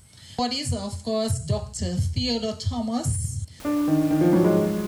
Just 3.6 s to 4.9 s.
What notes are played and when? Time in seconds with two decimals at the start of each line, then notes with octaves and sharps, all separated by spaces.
3.65 D4
3.88 D#3
4.11 D#3
4.21 F3
4.33 F#3
4.44 G#3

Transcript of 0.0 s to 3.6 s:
Awardees are, of course, Dr. Theodore Thomas,